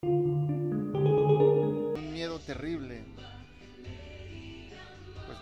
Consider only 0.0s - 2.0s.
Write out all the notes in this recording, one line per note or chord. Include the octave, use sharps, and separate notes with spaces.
D3 F4
D3
D4
G#3
D3 G4
G#4
D3 G#4
G#4
D4 A#4
G#3